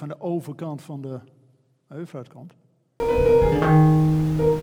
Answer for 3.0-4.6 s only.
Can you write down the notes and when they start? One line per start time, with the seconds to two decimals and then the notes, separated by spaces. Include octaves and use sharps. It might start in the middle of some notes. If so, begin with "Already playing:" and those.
Already playing: A#4
3.08 B4
3.17 D3
3.26 A#4
3.42 D#3 G#4
3.52 D3
3.62 D#3
4.39 A#4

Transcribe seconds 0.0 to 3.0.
van de overkant van de Eufraat komt,